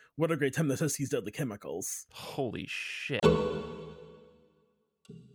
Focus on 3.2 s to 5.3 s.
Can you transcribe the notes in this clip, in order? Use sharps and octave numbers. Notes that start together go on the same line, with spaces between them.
D#2 A4 B4 C#6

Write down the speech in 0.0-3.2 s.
"What a great time to test these deadly chemicals!" Holy shit!